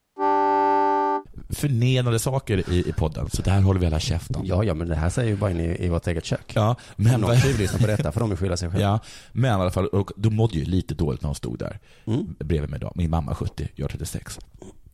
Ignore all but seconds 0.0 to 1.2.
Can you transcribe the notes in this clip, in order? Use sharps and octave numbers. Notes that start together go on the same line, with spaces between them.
D4 G4